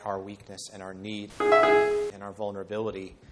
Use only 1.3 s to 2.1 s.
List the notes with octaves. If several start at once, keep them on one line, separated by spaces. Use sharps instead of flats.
G#4
E5
G#4